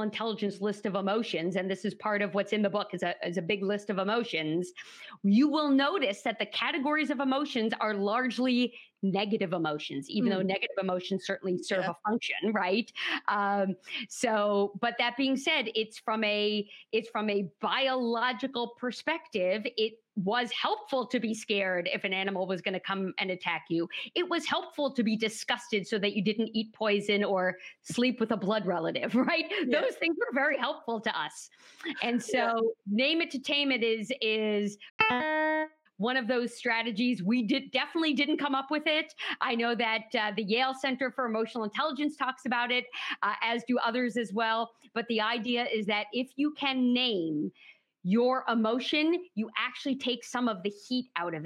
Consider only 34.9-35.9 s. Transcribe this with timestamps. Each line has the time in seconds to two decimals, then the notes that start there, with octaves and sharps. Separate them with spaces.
35.00 A4
35.10 B3
35.20 D#4